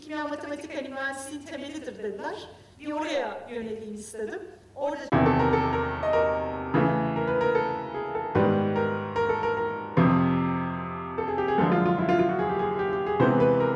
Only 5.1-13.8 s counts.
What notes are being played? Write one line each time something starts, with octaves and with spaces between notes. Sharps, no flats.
E2 C3 D#3 E4
A4
A#4
A4
A#4
D#5
A#4
C#3 E3 A3
A#4
B4
A#4
A4
G#4
A4
G#2 D#3 G3 B3 B4
A#4
A#4
A4
A#4
A#4
F2 C3 F3
A4
G#4
G4
G#4
F#2 D3 F3 G#3 A4
F4
F4
E4
F4
F4
F#4
G#4
G4
G#4
G4
G4
G#4
C3 E3 G#3 B3 C5
B4
A#4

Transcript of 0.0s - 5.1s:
kimya, matematik hani mühendisliğin temelidir dediler. Bir oraya yöneleyim istedim. Orada